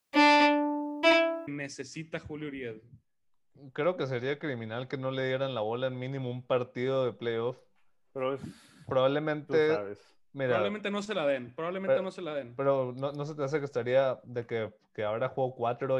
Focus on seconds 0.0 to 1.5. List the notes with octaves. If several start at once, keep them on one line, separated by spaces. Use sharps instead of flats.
D4
E4